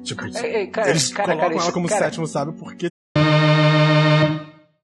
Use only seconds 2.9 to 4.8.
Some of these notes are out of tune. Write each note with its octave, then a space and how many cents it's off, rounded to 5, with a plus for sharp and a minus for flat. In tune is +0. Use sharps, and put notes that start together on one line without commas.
D#3 -35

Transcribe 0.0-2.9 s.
Tipo, Ei, ei, cara, eles cara, colocam cara, ela isso- como cara, sétimo sábio porque...